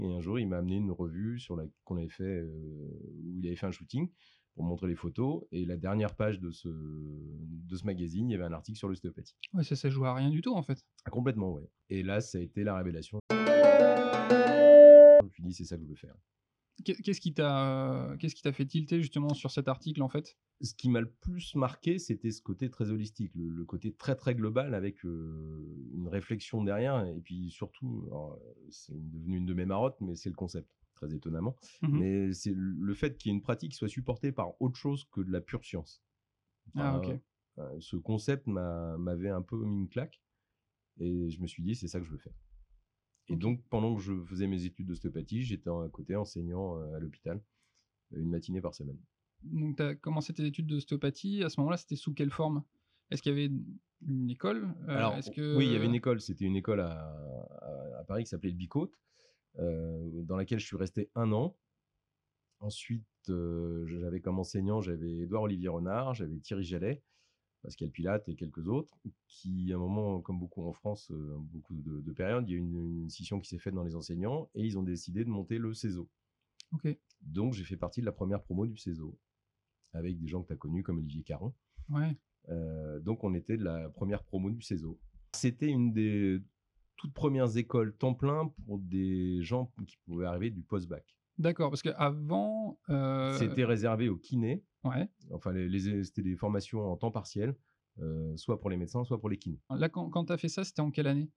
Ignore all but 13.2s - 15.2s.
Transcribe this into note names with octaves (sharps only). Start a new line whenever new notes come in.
A3
D4
C#4
B3
B3
A3
B3
D4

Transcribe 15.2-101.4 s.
Je me suis dit, c'est ça que je veux faire. Qu'est- Qu'est-ce qui t'a qu'est-ce qui t'a fait tilter justement sur cet article en fait? Ce qui m'a le plus marqué, c'était ce côté très holistique, le, le côté très très global avec euh, une réflexion derrière. Et puis surtout, c'est devenu une de mes marottes, mais c'est le concept, très étonnamment. Mhm. Mais c'est le fait qu'il y ait une pratique qui soit supportée par autre chose que de la pure science. Ah ok. euh, ce concept m'a- m'avait un peu mis une claque. Et je me suis dit, c'est ça que je veux faire. Et donc, pendant que je faisais mes études d'ostéopathie, j'étais à côté enseignant euh, à l'hôpital, une matinée par semaine. Donc tu as commencé tes études d'ostéopathie. À ce moment-là, c'était sous quelle forme? Est-ce qu'il y avait une école? Euh, Alors, que oui, il y avait une école. C'était une école à, à- à Paris qui s'appelait le Bicote, euh, dans laquelle je suis resté un an. Ensuite, euh, j'avais comme enseignant, j'avais Édouard Olivier Renard, j'avais Thierry Jallet, Pascal Pilate et quelques autres, qui, à un moment, comme beaucoup en France, euh, beaucoup de, de périodes, il y a eu une, une scission qui s'est faite dans les enseignants et ils ont décidé de monter le CESO. Ok. Donc, j'ai fait partie de la première promo du CESO, avec des gens que tu as connus comme Olivier Caron. Ouais. Euh, donc on était de la première promo du CESO. C'était une des toutes premières écoles temps plein pour des gens qui pouvaient arriver du post-bac. D'accord, parce qu'avant. Euh... C'était réservé aux kinés, Ouais. enfin les, les- c'était des formations en temps partiel, euh, soit pour les médecins, soit pour les kinés. Là, quand, quand tu as fait ça, c'était en quelle année?